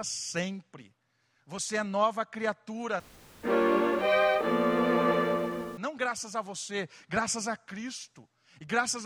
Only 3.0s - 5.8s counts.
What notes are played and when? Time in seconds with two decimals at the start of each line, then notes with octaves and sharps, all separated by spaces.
3.45 G3 A#3 D4 F4 C#5
4.02 G4 C5 D#5 G5
4.43 F3 A#3 B3 A4 D5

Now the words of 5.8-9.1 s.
não graças a você, graças a Cristo. E graças